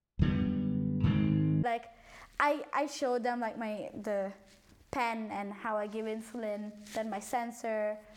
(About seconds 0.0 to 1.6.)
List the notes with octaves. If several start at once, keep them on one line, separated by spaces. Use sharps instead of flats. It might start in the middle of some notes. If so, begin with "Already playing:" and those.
F#2 D3 G3 B3
G#2 D#3 G#3 C4